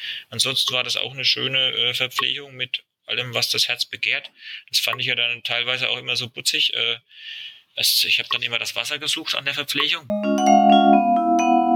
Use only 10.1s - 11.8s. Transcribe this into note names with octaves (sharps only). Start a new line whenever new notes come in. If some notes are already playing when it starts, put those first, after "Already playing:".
Already playing: G#3 D#5
C#4 F4
F#5
G#3 F5
C#4 F4
B3
E4
B3 F#5